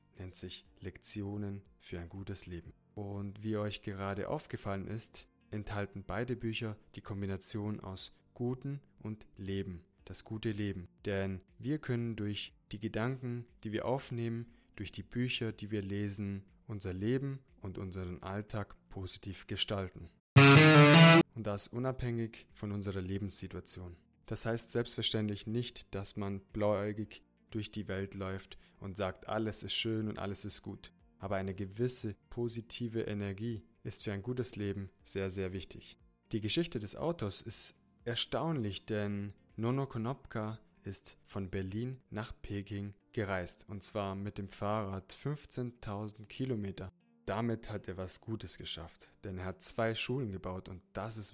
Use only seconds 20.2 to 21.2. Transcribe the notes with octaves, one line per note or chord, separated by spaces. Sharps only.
C#3
D#3
D3
E3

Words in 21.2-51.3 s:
Und das unabhängig von unserer Lebenssituation. Das heißt selbstverständlich nicht, dass man blauäugig durch die Welt läuft und sagt, alles ist schön und alles ist gut. Aber eine gewisse positive Energie ist für ein gutes Leben sehr, sehr wichtig. Die Geschichte des Autors ist erstaunlich, denn Nono Konopka ist von Berlin nach Peking gereist und zwar mit dem Fahrrad 15.000 Kilometer. Damit hat er was Gutes geschafft, denn er hat zwei Schulen gebaut und das ist